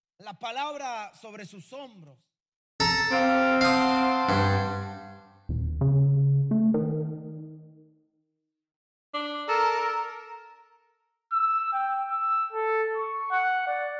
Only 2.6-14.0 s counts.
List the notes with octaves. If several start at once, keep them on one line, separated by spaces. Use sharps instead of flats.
A4 A#5
C4 G4 F5
C5 F5 F#5 A5 D#6
G2
D#1
C#3
A3
D#3
D4
A4 A#4
E6
G5
E6
A4
C#6
F#5
D5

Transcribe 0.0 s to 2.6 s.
la palabra sobre sus hombros.